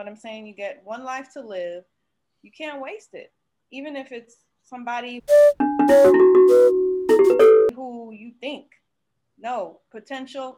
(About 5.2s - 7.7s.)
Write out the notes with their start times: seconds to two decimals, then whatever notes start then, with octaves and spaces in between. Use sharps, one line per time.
5.30 D5
5.60 D4
5.79 D4
5.89 E4 C#5
6.05 F#4
6.14 E4
6.20 F#4
6.35 F#4
6.49 B4
7.09 E4 A4
7.19 G4
7.24 F#4
7.30 B4
7.39 G4 A4 C#5